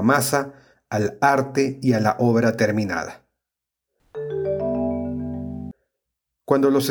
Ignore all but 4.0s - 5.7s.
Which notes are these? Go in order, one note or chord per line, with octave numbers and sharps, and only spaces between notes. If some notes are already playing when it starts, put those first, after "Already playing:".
D3 A4
E2 G4
G3 D5
B3 E5
E2 E5
B3
D3
E2
G3